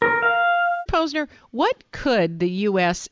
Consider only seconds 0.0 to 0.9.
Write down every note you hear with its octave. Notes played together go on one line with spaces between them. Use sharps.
A#4
F5